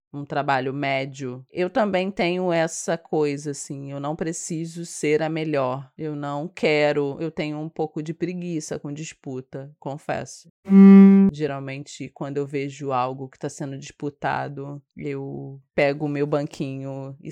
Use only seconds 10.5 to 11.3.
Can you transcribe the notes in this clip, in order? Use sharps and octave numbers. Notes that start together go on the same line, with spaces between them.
G3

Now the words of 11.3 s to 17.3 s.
Geralmente, quando eu vejo algo que está sendo disputado, eu pego o meu banquinho e